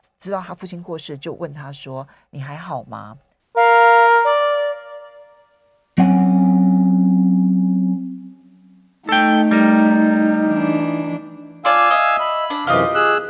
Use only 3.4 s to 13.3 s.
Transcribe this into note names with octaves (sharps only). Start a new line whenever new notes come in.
A#4 F5
D5
F#3 C4 C#4 F#5 G#5
A3 D#4 A4 G5
G3 A#4
E3 D4
F4 D5 F5 G#5 A5 E6
D#5 E5
B5
D4
F#2 C3 E3 F4 G4 D#5
G#4 E6 F#6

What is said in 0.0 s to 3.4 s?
知道他父亲过世，就问他说：“你还好吗？”